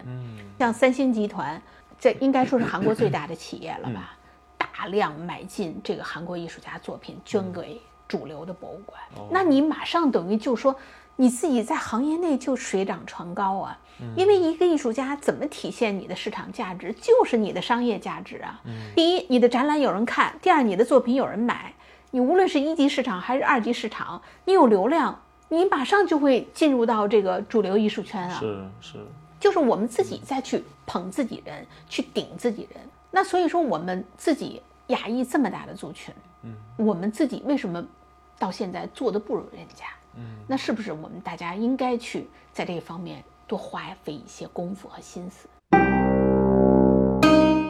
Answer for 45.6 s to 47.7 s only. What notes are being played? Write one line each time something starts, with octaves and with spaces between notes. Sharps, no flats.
C2 G4
D#4